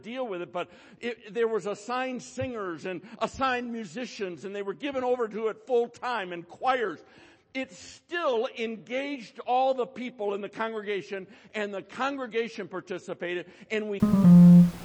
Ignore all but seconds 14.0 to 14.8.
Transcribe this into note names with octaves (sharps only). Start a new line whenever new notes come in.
G#3
G3
F3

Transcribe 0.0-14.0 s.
deal with it, but it, there was assigned singers and assigned musicians and they were given over to it full time and choirs it still engaged all the people in the congregation and the congregation participated and we